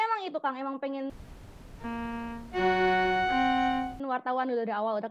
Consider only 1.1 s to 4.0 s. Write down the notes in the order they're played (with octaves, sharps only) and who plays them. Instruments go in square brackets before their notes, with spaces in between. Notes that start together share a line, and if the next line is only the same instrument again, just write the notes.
[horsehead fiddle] A#3
[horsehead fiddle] F#3 F#4 [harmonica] F#5
[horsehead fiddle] C4